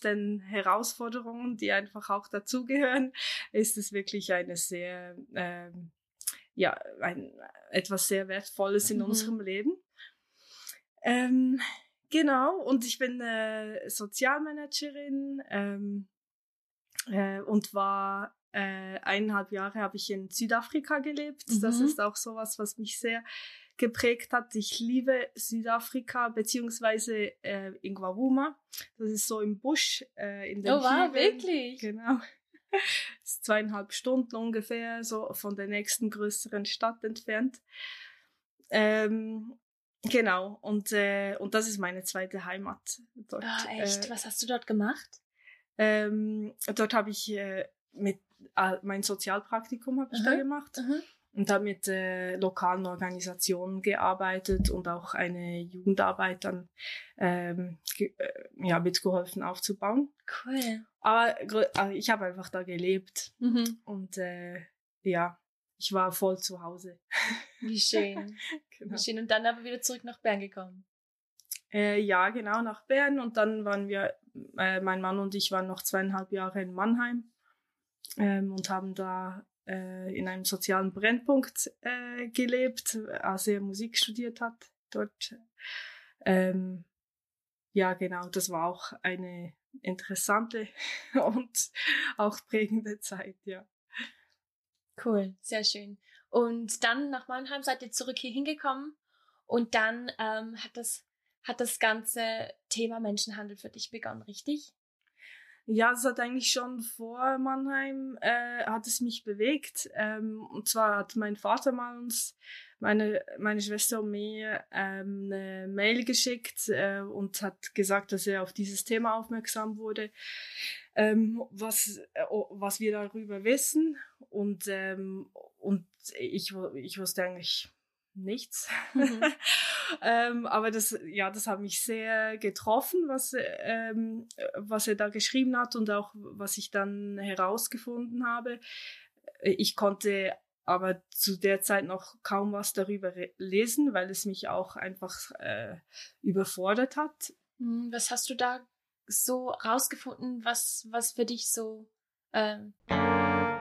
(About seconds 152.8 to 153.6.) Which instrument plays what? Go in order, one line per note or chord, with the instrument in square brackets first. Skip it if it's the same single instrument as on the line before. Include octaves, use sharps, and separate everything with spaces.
[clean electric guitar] F#2 D3 [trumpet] A#3